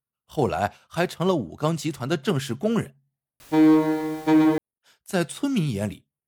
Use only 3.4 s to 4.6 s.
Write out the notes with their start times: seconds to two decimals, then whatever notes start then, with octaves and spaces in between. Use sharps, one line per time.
3.52 D#3
4.27 D#3
4.39 D#3